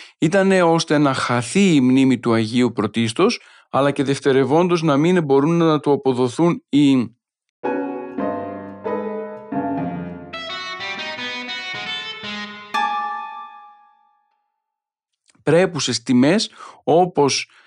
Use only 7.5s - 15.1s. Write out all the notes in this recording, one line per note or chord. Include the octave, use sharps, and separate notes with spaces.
B3 C#4 F#4 G#5
G2 C5 D#5
G#3 A4 B4 D#5
G2 C#3
F2
E5
F#4
G3
D#4
B3
F#4
G#3
A4
G#3
G#5 A5 D6